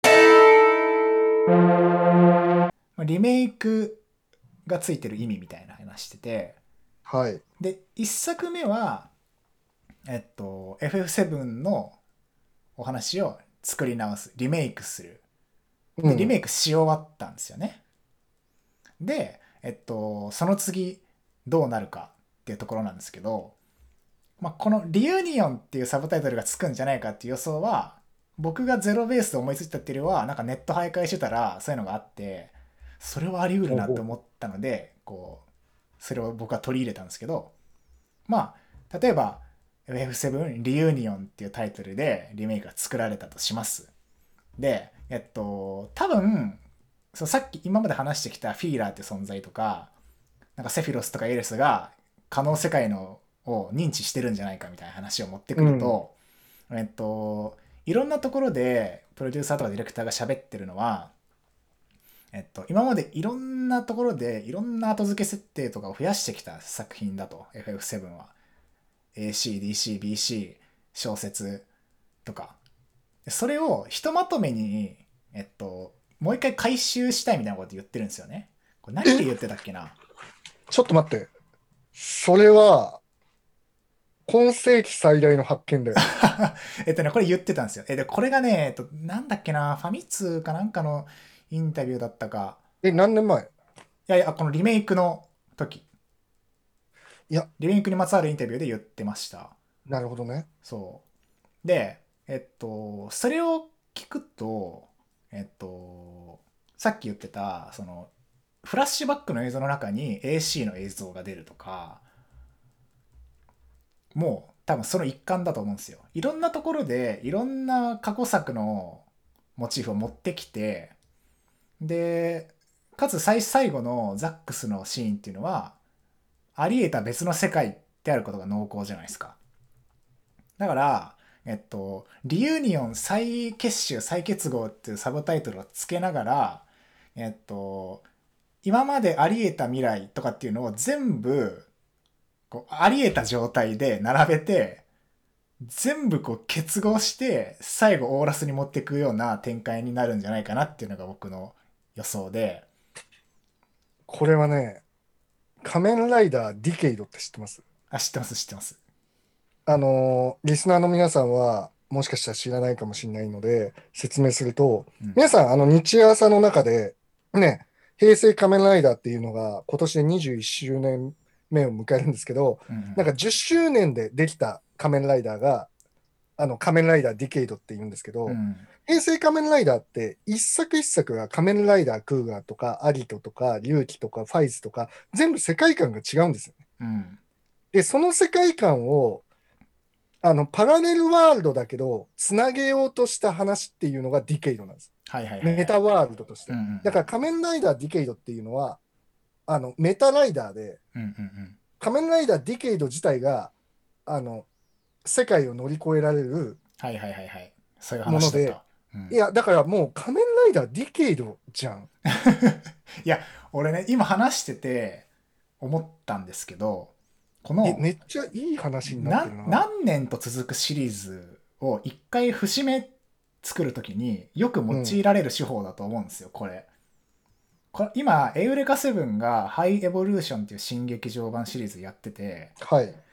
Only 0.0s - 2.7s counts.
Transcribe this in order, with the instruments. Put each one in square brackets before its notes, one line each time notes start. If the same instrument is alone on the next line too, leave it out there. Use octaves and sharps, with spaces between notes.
[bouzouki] D#4 E4 A4
[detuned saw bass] F3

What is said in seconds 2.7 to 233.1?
まあリメイクがついてる意味みたいな話してて、はい。で、一作目は、えっと、FF7 の お話を作り直す、リメイクする。で、うんリメイクし終わったんですよね。で、えっと、その次、どうなるかっていうところなんですけど、まあ、このリユニオンっていうサブタイトルがつくんじゃないかっていう予想は、僕がゼロベースで思いついたっていうよりは、なんかネット徘徊してたら、そういうのがあって、それはあり得るなって思ったので、こう、それを僕は取り入れたんですけど、まあ、例えば、FF7 リユニオンっていうタイトルでリメイクが作られたとします。で、えっと、多分、そうさっき今まで話してきたフィーラーって存在とか、なんかセフィロスとかエレスが可能世界のを認知してるんじゃないかみたいな話を持ってくると、えっと、いろんなところでプロデューサーとかディレクターが喋ってるのは、えっと、今までいろんなところでいろんな後付け設定とかを増やしてきた作品だと、FF7 は。AC、DC、BC、小説とか。でそれをひとまとめに、えっと、もう一回回収したいみたいなこと言ってるんですよね。これ何で言ってたっけな？ちょっと待って。それは、今世紀最大の発見だよ。えっとね、これ言ってたんですよ。え、で、これがね、えっと、なんだっけな、ファミ通かなんかのインタビューだったか。え、何年前？いやいや、このリメイクの時。いや、リメイクにまつわるインタビューで言ってました。なるほどね。そう。で、えっと、それを聞くと、えっと、さっき言ってた、その、フラッシュバックの映像の中に AC の映像が出るとか、もう多分その一環だと思うんですよ。いろんなところでいろんな過去作のモチーフを持ってきて、で、かつ最最後のザックスのシーンっていうのは、あり得た別の世界であることが濃厚じゃないですか。だから、えっと、リユニオン再結集再結合っていうサブタイトルをつけながら、えっと、今まであり得た未来とかっていうのを全部、こう、あり得た状態で並べて、全部こう結合して、最後オーラスに持っていくような展開になるんじゃないかなっていうのが僕の予想で、これはね、仮面ライダーディケイドって知ってます？あ、知ってます知ってます。あのーリスナーの皆さんは、もしかしたら知らないかもしれないので、説明すると、うん。皆さん、あの、ニチアサの中で、ね、平成仮面ライダーっていうのが、今年で21周年 目を迎えるんですけど、うんうん。なんか10周年でできた仮面ライダーが、あの、仮面ライダーディケイドって言うんですけど、うん。平成仮面ライダーって、一作一作が仮面ライダークウガとか、アギトとか、龍騎とか、ファイズとか、全部世界観が違うんですよね。うん。で、その世界観を、あの、パラレルワールドだけど、つなげようとした話っていうのがディケイドなんです。はいはいはいはい。メタワールドとしてうん。うんだから仮面ライダーディケイドっていうのは、あの、メタライダーで、うんうんうん仮面ライダーディケイド自体が、あの、世界を乗り越えられる。はいはいはいはい。そういう話だった。うんいや、だからもう仮面ライダーディケイドじゃん。俺ね、今話してて思ったんですけど、このえ、めっちゃいい話になってるな。な何年と続くシリーズを一回節目作るときによく用いられる手法だと思うんですよ、これ。これ今、エウレカセブンがハイエボリューションっていう新劇場版シリーズやってて、はい。